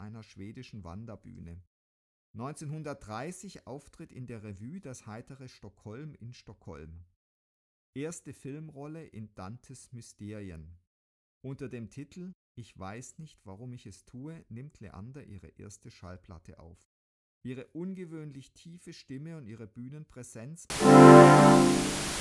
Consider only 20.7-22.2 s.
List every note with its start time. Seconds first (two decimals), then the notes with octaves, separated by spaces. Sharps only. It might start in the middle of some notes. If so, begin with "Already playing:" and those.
20.81 D3 G3 C4 F4 A4